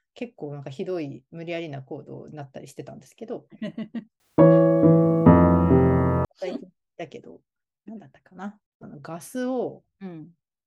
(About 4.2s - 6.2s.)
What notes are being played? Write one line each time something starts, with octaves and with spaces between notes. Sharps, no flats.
E3 C#5
E3
F2
C3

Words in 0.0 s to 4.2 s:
結構なんかひどい無理やりなコードになったりしてたんですけど